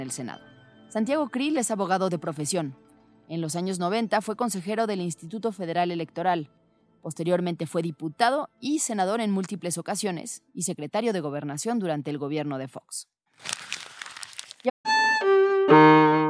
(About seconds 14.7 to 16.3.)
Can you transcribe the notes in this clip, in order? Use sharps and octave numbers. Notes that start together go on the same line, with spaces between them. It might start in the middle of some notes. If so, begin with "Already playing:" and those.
A5
G4
D#3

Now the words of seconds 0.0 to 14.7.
el Senado. Santiago Krill es abogado de profesión. En los años 90 fue consejero del Instituto Federal Electoral Posteriormente fue diputado y senador en múltiples ocasiones y secretario de gobernación durante el gobierno de Fox. Y